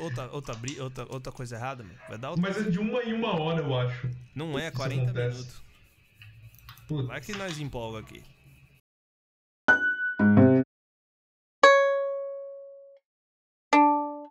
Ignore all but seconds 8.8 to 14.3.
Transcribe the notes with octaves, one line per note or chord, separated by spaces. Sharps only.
F#6
G#2
C3
C#5
D4